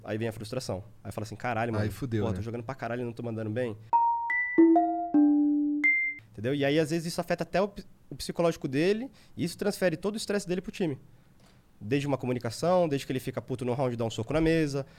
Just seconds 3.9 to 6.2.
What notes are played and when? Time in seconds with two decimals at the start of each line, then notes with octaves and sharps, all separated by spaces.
3.93 A#5
4.30 B6
4.58 E4
4.76 F5
5.14 D4
5.84 C7